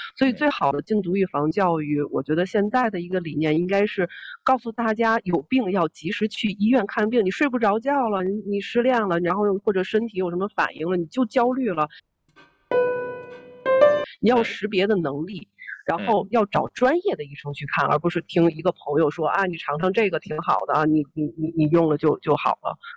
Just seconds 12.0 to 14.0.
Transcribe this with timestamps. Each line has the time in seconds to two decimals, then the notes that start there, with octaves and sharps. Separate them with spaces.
12.71 B4
13.66 C5
13.81 D5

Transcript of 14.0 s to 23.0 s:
你要识别的能力，然后要找专业的医生去看，而不是听一个朋友说啊，你尝尝这个挺好的啊，你你你你用了就就好了，